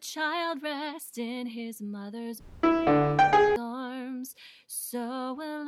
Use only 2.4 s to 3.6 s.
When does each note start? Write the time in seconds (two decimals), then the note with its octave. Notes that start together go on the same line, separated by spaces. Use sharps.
2.63 E4
2.87 D3
3.19 G5
3.33 G#4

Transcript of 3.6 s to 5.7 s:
arms, so will